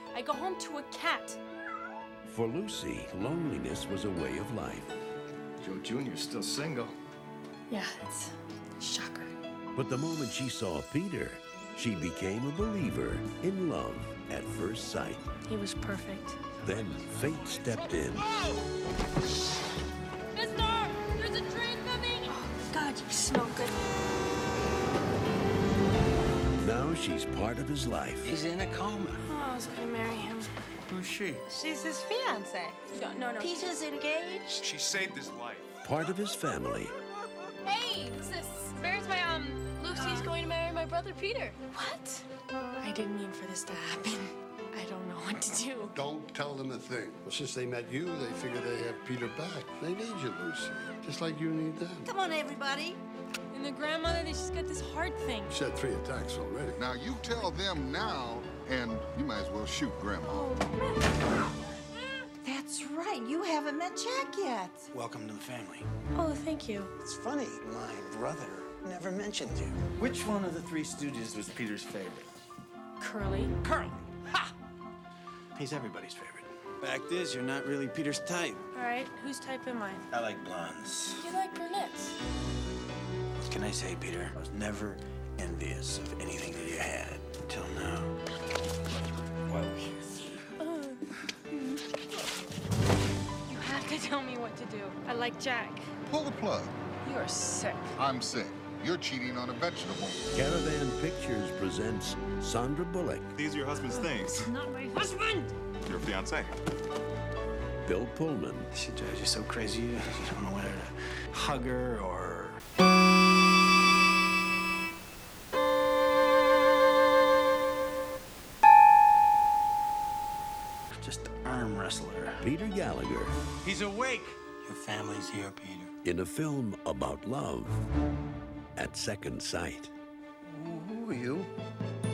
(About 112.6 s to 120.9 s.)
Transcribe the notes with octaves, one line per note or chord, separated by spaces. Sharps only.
F#3 E4 D6 E7
D4 C5
G#5 A5